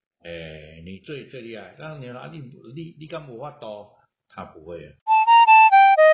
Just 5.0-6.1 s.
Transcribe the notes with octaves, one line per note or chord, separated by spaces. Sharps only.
A5
A#5
A5
G5
D#5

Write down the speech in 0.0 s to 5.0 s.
诶，你最最厉害，但你说你你你敢无法多？他不会啊。